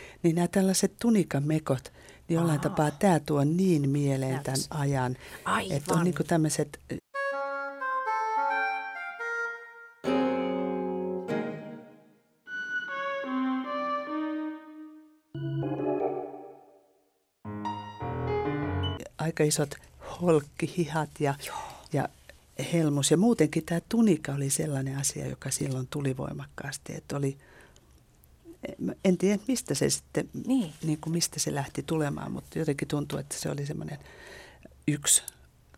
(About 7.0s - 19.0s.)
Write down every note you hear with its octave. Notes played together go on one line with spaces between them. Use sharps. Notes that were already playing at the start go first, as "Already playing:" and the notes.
C#5
C#4
C5
A4
C#4
G5
F5
A#4
F#2 F#3 C4 G#4
D#3 G#3 A#3
F#6
C#5
C4
D5
D#4
C#3 E4 F#6
D4 D#4 G4 C5 F5 G#5
D4 F#4 G#4 D5 E5 G#5
G4 A#4 D5 E5 F#5 G5
G#2
A#5
E1
G#4
D3
F#1
F#7